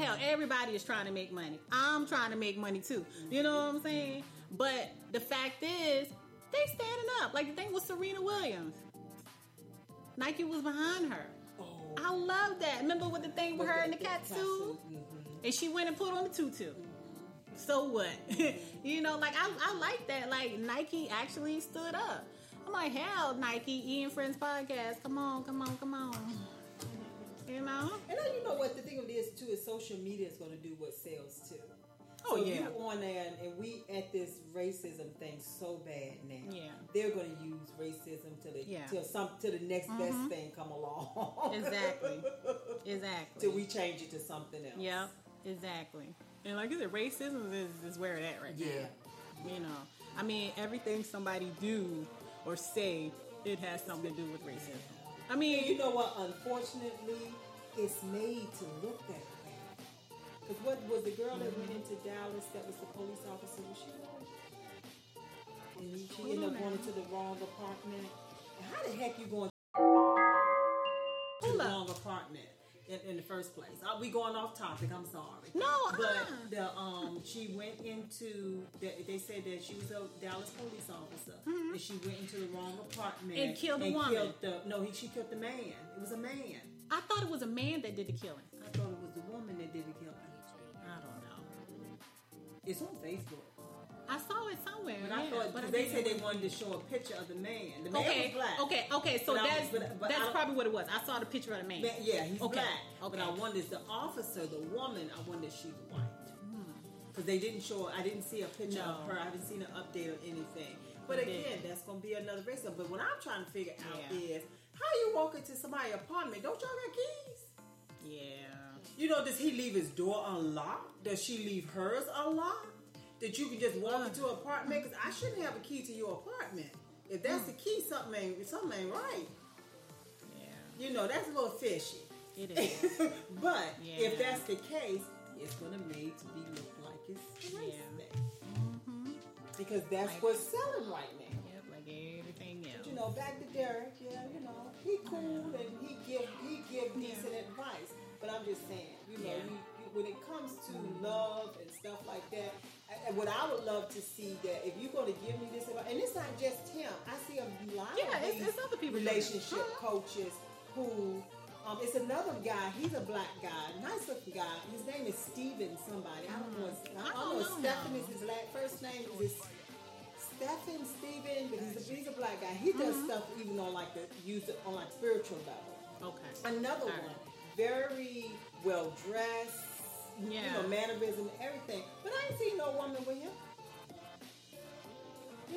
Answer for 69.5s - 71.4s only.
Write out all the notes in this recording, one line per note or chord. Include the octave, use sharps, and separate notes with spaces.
E4 B4 C#5 F#5 G5 D6
A#5 C6 D6
D#6 G#6 B6 C7
C#5 C6 D6
F7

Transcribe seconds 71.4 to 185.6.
to Hold the up. wrong apartment in, in the first place? Are we going off topic? I'm sorry. No, but uh-uh. the um, she went into. The, they said that she was a Dallas police officer, and she went into the wrong apartment Mm-hmm. And killed a woman. Killed the, no, he, she killed the man. It was a man. I thought it was a man that did the killing. I thought it was the woman that did the killing. I don't know. It's on Facebook. I saw it somewhere. But I thought but I they said they wanted to show a picture of the man. The man Okay, was black. okay, okay. So But that's but- but that's probably what it was. I saw the picture of the man. Ma- Yeah, he's Okay, black. okay. But I wonder is the officer, the woman, I wonder if she's white. Hmm. Because they didn't show I didn't see a picture of her. I haven't seen an update or anything. But again, that's going to be another race. But what I'm trying to figure out Yeah. is how you walk into somebody's apartment. Don't y'all got keys? Yeah. You know, does he leave his door unlocked? Does she leave hers unlocked? That you can just walk Uh. into an apartment? Because I shouldn't have a key to your apartment. If that's the key, something ain't, something ain't right. Yeah. You know, that's a little fishy. It is. but Yeah. if that's the case, it's gonna made to be look like it's Yeah. thing. Because that's Like- what's selling right now. yep, like everything else. You know, back to Derrick, yeah, you know, he cool and he give he give decent advice. But I'm just saying, you know, Yeah. When it comes to love and stuff like that, I- what I would love to see that if you're going to give me this advice, and it's not just him, I see a lot Yeah, of it's- it's other people relationship Mhm. coaches who. Um, it's another guy. He's a black guy, nice looking guy. His name is Steven somebody. I don't know. His, I I don't know. Stephen is his last first name. Is Stephen Steven, but he's a, he's a black guy. He does Mm-hmm. stuff even on like the use on like spiritual level. Okay. Another All one, right. very well dressed. Yeah. You know, mannerism, and everything. But I ain't seen no woman with him. You